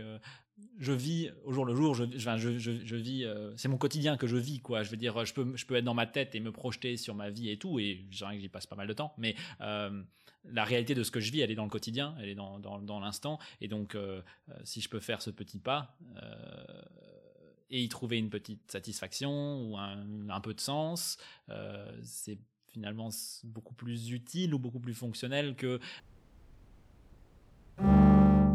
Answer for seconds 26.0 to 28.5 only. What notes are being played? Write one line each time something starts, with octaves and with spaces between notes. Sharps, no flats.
D2 G3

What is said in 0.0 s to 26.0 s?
Euh, je vis au jour le jour, je je je, je vis c'est mon quotidien que je vis quoi. Je veux dire je peux je peux être dans ma tête et me projeter sur ma vie et tout et je que j'y passe pas mal de temps mais euh, la réalité de ce que je vis, elle est dans le quotidien, elle est dans, dans, dans l'instant. Et donc, euh, euh, si je peux faire ce petit pas euh, et y trouver une petite satisfaction ou un, un peu de sens, euh, c'est finalement beaucoup plus utile ou beaucoup plus fonctionnel que